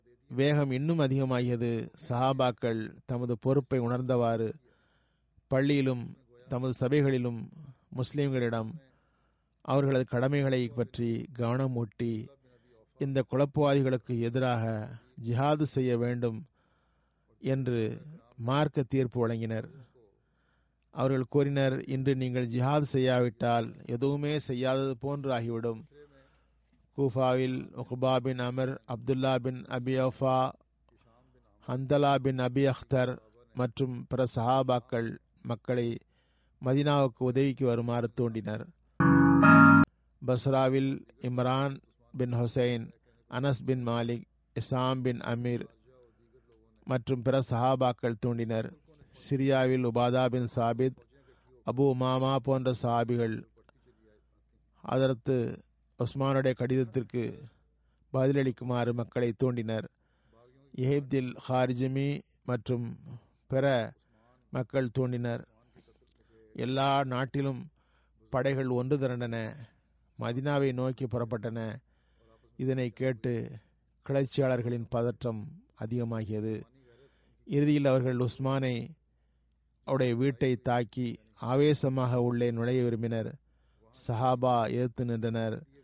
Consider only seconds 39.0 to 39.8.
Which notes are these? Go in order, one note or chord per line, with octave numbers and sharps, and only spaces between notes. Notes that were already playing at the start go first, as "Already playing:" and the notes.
Already playing: F#2 C#3 E3
G#2 E3 A#3 C#4 D#5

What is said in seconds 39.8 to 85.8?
பஸ்ராவில் Imran bin Hussain Anas bin Malik Isam bin Amir மற்றும் பிற சஹாபாக்கள் தூண்டினர். சிரியாவில் உபாதா பின் சாபித் அபு மாமா போன்ற சாபிகள் அதற்கு உஸ்மானுடைய கடிதத்திற்கு பதிலளிக்குமாறு மக்களை தூண்டினர். எஹிப்தில் ஹாரிஜமி மற்றும் பிற மக்கள் தூண்டினர். எல்லா நாட்டிலும் படைகள் ஒன்று திரண்டன. மதினாவை நோக்கி புறப்பட்டன. இதனை கேட்டு கிளர்ச்சியாளர்களின் பதற்றம் அதிகமாகியது. இறுதியில் அவர்கள் உஸ்மானை அவருடைய வீட்டை தாக்கி ஆவேசமாக உள்ளே நுழைய விரும்பினர். சஹாபா எதிர்த்து நின்றனர்.